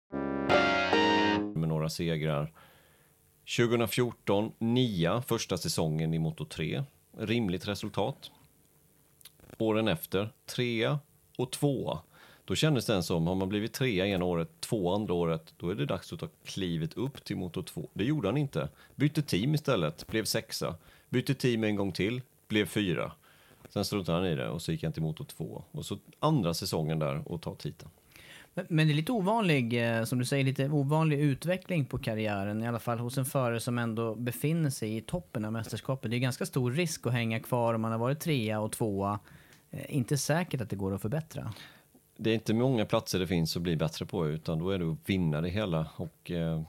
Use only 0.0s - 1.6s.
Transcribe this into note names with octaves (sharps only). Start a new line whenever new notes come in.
C#2 G3
F#2 F#3 C#4 D#4 D5 F5
G#2 A#4 A#5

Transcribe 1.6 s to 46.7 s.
med några segrar. 2014, nia första säsongen i Moto 3. Rimligt resultat. Åren efter, trea och tvåa. Då kändes det som, har man blivit trea ena året, två andra året, då är det dags att ta klivet upp till motor 2. Det gjorde han inte. Bytte team istället, blev sexa. Bytte team en gång till, blev fyra. Sen struntade han i det och så gick han till motor 2. Och så andra säsongen där och ta titeln. Men, det är lite ovanlig, eh, som du säger, lite ovanlig utveckling på karriären. I alla fall hos en förare som ändå befinner sig i toppen av mästerskapet. Det är ganska stor risk att hänga kvar om man har varit trea och tvåa. Eh, inte säkert att det går att förbättra. Det är inte många platser det finns att bli bättre på utan då är det att vinna det hela och eh,